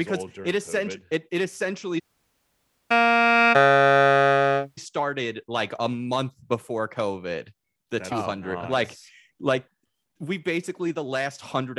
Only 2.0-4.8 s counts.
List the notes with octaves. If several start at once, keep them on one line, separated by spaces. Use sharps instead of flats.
A#3
C#3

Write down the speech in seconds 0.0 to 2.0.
was because it essentially it, it essentially